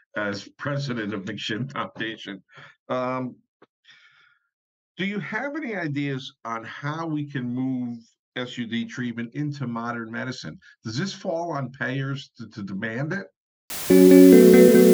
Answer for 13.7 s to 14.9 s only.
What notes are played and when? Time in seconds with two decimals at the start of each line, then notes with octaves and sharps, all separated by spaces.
13.90 F#3 C#4
14.11 C#4
14.32 A3 B3
14.53 B3
14.74 F#3 B3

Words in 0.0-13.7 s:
as president of the McShin Foundation. Um, do you have any ideas on how we can move SUD treatment into modern medicine? Does this fall on payers to, to demand it?